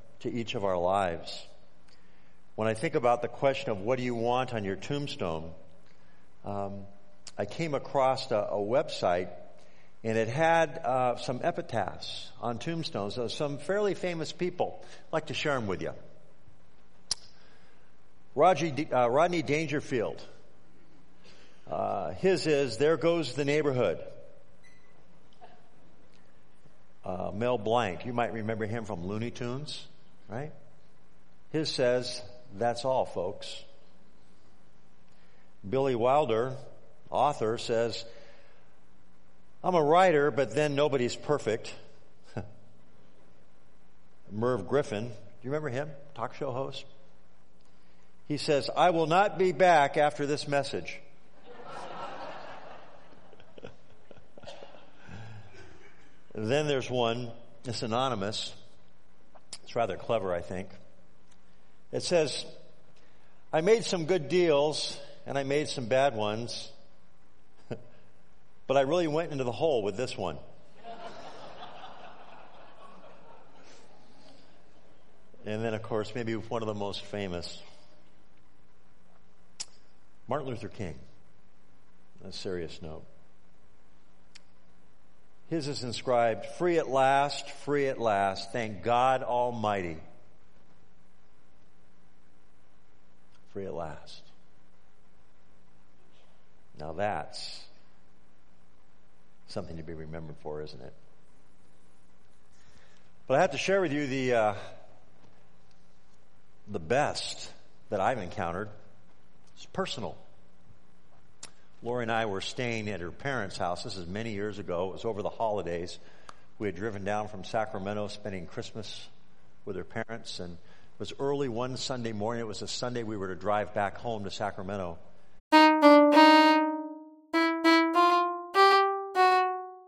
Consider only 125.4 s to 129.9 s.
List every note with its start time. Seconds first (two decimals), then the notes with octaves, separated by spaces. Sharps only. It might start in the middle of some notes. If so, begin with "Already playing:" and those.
125.53 D#4
125.82 D4
126.13 D#4
127.34 E4
127.65 E4
127.95 F4
128.55 G4
129.16 F#4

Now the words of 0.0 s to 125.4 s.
to each of our lives. When I think about the question of what do you want on your tombstone, um, I came across a, a, website and it had uh, some epitaphs on tombstones of some fairly famous people. I'd like to share them with you. Rodney, uh, Rodney Dangerfield. Uh, his is, there goes the neighborhood uh, Mel Blanc. You might remember him from Looney Tunes, right? His says, that's all folks. Billy Wilder, author, says, I'm a writer, but then nobody's perfect. Merv Griffin, do you remember him? Talk show host? He says, I will not be back after this message. Then there's one, it's anonymous. It's rather clever, I think. It says, I made some good deals and I made some bad ones, but I really went into the hole with this one. and then of course, maybe one of the most famous, Martin Luther King. A serious note. His is inscribed, free at last, free at last, thank God Almighty. Free at last. Now that's something to be remembered for, isn't it? But I have to share with you the, uh, the best that I've encountered. It's personal. Lori and I were staying at her parents' house. This is many years ago. It was over the holidays. We had driven down from Sacramento, spending Christmas with her parents, and it was early one Sunday morning. It was a Sunday we were to drive back home to Sacramento,